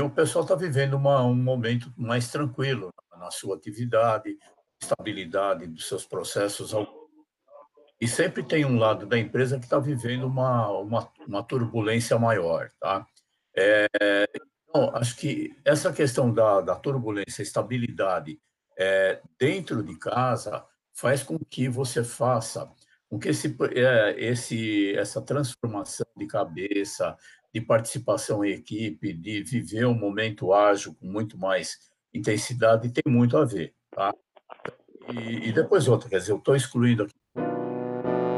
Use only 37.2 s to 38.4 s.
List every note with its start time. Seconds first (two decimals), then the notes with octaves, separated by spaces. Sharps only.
37.36 B2 D#3 F#3 B3 D4 F4
38.04 B2 F3 A3 D4 F#4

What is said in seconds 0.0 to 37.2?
o pessoal está vivendo uma, um momento mais tranquilo na sua atividade, estabilidade dos seus processos. E sempre tem um lado da empresa que está vivendo uma, uma, uma, turbulência maior, tá? É, então, acho que essa questão da, da turbulência, estabilidade é, dentro de casa, faz com que você faça com que esse, é, esse, essa transformação de cabeça, de participação em equipe, de viver um momento ágil com muito mais intensidade, tem muito a ver, tá? E, e depois outra, quer dizer, eu estou excluindo aqui